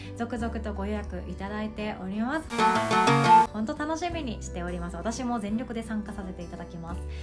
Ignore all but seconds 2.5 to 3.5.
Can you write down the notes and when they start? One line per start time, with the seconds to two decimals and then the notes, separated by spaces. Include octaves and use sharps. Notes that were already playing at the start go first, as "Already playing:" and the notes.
Already playing: A#3 A#4
2.58 F#3 A3
2.75 A2
2.91 F#3 A3
3.07 C#3 A#3 A#4
3.24 F3 A3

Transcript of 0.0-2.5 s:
続々とご予約いただいております。